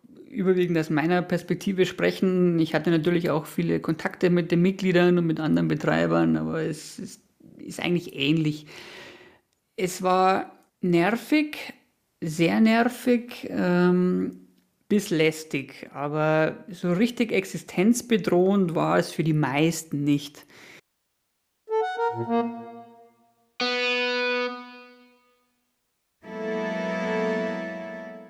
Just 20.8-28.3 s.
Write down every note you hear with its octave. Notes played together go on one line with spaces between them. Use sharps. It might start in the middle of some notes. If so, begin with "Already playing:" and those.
A4
F#5
A#4
A#2
A#3
B3
F#3 G#3 A#3 B3 E4 A4